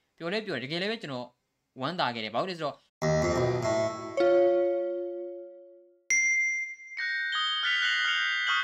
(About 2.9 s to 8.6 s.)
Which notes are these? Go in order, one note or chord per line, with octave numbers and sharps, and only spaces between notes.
D#2
F2
B1
A2
F4 C#5
C7
F#6 G6 A#6 C#7
D#6 G#6 G7
F6 F#6 A6 B6 C#7 F7
F#6 A#6 C7 F7 F#7
F6 G6 A#6 C#7 F7
C#6 D#6 F6 G6 F#7 G7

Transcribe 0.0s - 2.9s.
ပျော်လဲပျော်တယ်တကယ်လည်းပဲကျွန်တော်ဝမ်းသာခဲ့တယ်ဘာလို့လဲဆိုတော့